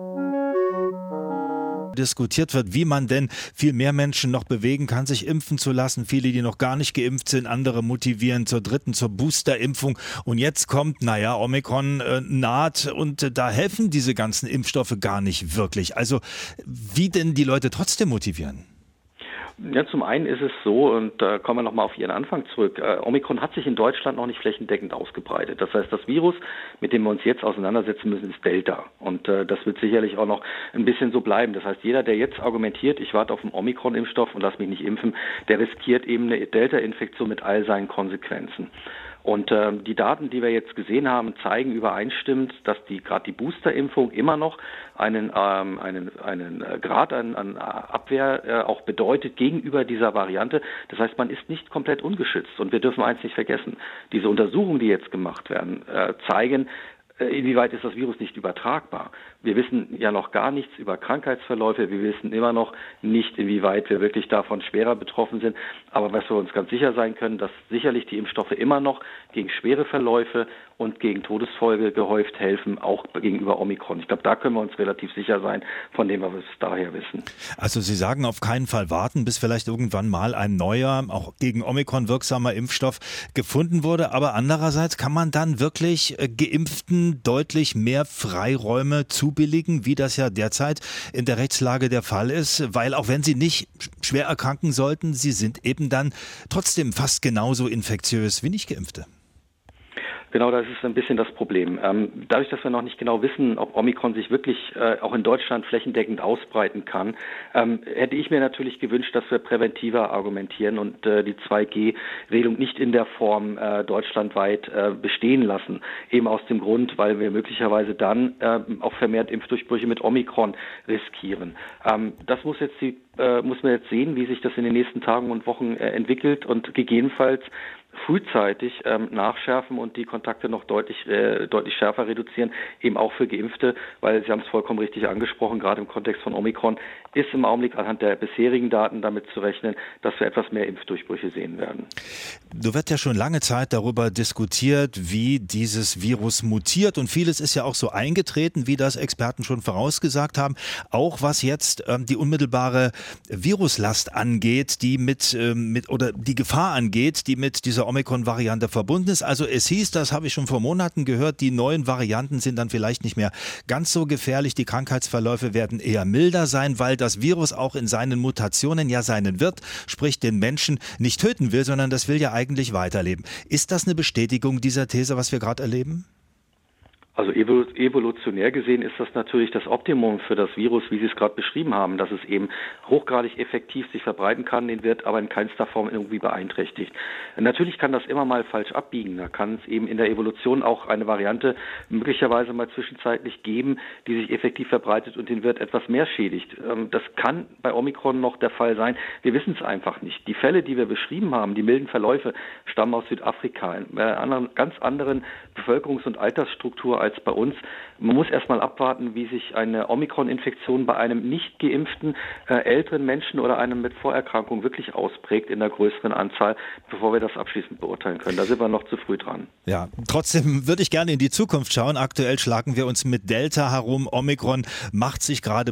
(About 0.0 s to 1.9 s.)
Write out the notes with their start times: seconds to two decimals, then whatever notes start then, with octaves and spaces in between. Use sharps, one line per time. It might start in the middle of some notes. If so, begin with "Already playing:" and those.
Already playing: F#3
0.13 C#4
0.32 C#5
0.52 F#4
0.71 F#3
0.90 F#3
1.09 D#3
1.29 C#4
1.48 D#3
1.67 F#3